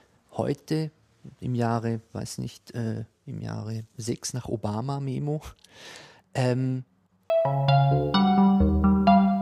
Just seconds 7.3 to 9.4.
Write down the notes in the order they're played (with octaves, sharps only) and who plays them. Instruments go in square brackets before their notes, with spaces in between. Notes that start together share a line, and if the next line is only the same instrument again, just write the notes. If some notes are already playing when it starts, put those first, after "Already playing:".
Already playing: [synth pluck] E5
C#3
C#3 F5
D2
G3 F#5
G3
D#2
G3
G3 F5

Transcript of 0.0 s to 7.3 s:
heute im Jahre, weiß nicht, äh, im Jahre 6 nach Obama-Memo, ähm,